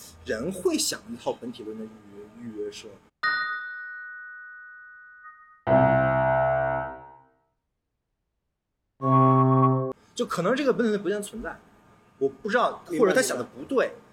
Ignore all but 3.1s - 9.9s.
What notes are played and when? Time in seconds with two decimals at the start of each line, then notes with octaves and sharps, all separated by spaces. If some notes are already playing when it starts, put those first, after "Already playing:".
3.23 D#6 F#6 A#6
5.67 C2
9.02 C3 C#6